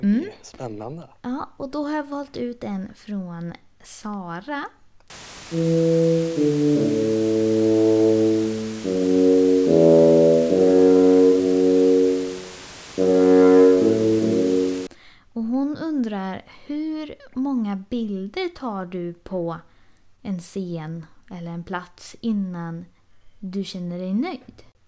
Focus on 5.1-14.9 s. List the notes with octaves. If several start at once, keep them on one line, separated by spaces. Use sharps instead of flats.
E3
D3
A2
F#2
E2
F#2
F#2
F#2
A2
F#2